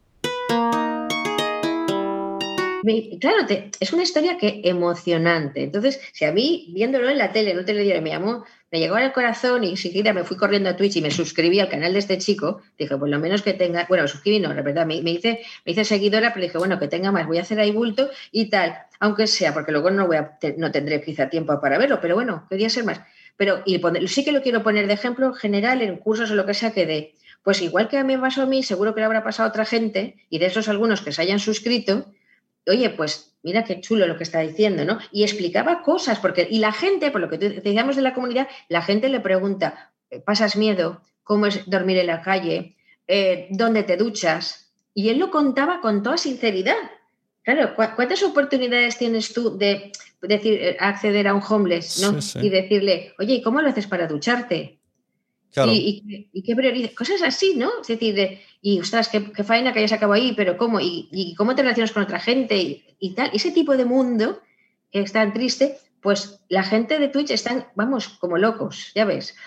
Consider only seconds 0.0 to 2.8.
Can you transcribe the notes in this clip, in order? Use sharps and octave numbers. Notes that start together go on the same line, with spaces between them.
B4
A#3
D#4
C#6
G#4
D#5
E4
G3
A#5
F#4